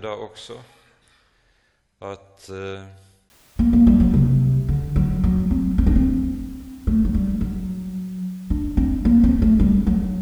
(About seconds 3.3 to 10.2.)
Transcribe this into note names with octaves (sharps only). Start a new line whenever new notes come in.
A#3
A#3
G3
F#3
C3
D3
F#3
F#3
C4
C4
D4
C4
A3
F#3
G3
F#3
D4
C4
A#3
C4
A3
G3
F#3